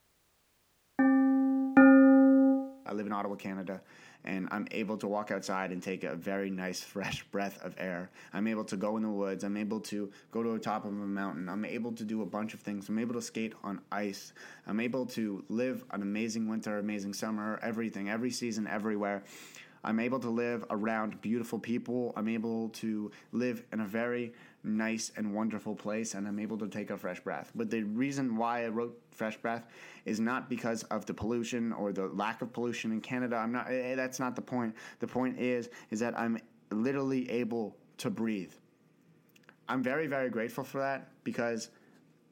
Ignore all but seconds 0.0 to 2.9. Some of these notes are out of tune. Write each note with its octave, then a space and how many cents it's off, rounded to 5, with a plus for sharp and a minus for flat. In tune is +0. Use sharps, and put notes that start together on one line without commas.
C4 +35
C4 +45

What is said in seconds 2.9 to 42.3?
I live in Ottawa, Canada, and I'm able to walk outside and take a very nice, fresh breath of air. I'm able to go in the woods. I'm able to go to the top of a mountain. I'm able to do a bunch of things. I'm able to skate on ice. I'm able to live an amazing winter, amazing summer, everything, every season, everywhere. I'm able to live around beautiful people. I'm able to live in a very nice and wonderful place, and I'm able to take a fresh breath. But the reason why I wrote Fresh Breath is not because of the pollution or the lack of pollution in Canada. I'm not. Eh, that's not the point. The point is is that I'm literally able to breathe. I'm very very grateful for that because